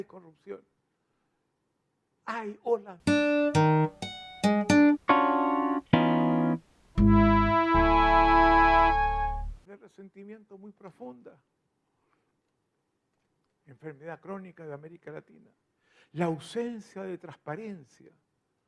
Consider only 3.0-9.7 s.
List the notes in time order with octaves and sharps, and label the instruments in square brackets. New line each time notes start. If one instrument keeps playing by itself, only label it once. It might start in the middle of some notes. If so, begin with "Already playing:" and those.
[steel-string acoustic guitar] D4
D#3
F#5
G#3
D4
[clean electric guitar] C#4 D4 F4 F#4 C#5
E3 B3 C#4 D#4 F4
[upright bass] G#1 [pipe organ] E4
[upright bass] D1 [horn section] A4 C#5 G#5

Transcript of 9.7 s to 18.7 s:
de resentimiento muy profundas. Enfermedad crónica de América Latina. La ausencia de transparencia.